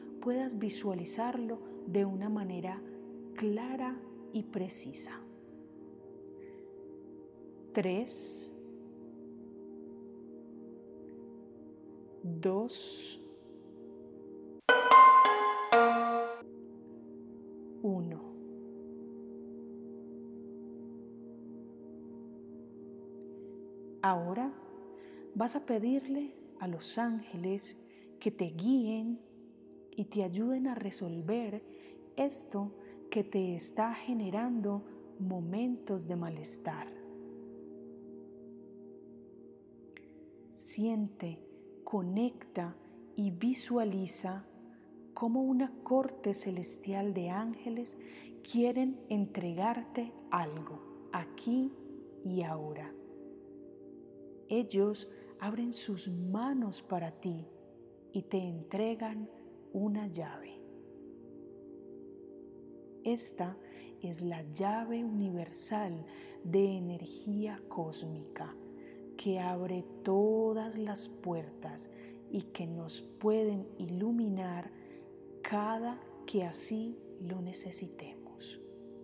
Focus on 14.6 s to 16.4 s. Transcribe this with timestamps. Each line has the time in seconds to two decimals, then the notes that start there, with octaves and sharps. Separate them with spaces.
14.69 B4
14.91 C6
15.25 G#4
15.72 A#3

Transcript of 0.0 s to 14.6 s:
puedas visualizarlo de una manera clara y precisa. 3, 2,